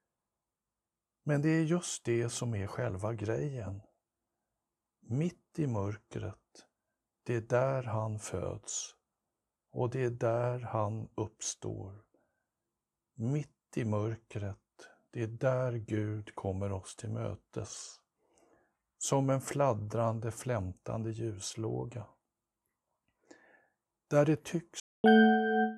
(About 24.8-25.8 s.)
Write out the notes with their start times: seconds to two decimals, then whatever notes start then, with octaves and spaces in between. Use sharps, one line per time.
25.04 A3 F#5 G6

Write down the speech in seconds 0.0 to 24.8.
Men det är just det som är själva grejen. Mitt i mörkret, det är där han föds och det är där han uppstår. Mitt i mörkret, det är där Gud kommer oss till mötes. Som en fladdrande, flämtande ljuslåga. Där det tycks